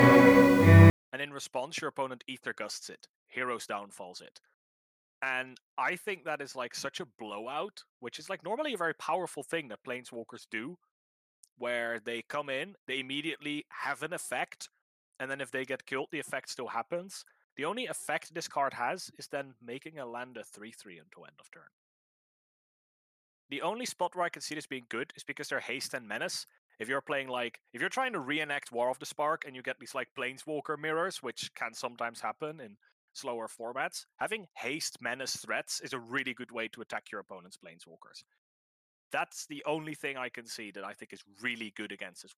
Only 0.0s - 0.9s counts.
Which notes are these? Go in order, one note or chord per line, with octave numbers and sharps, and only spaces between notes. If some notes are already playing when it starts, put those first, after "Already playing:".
Already playing: B2 G3 C#4 B4
G2 E3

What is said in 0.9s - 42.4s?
and in response, your opponent Aether Gusts it, Hero's Downfalls it, and I think that is like such a blowout, which is like normally a very powerful thing that planeswalkers do, where they come in, they immediately have an effect, and then if they get killed, the effect still happens. The only effect this card has is then making a land a 3 3 until end of turn. The only spot where I can see this being good is because they're haste and menace. If you're playing like, if you're trying to reenact War of the Spark and you get these like planeswalker mirrors, which can sometimes happen in slower formats, having haste menace threats is a really good way to attack your opponent's planeswalkers. That's the only thing I can see that I think is really good against this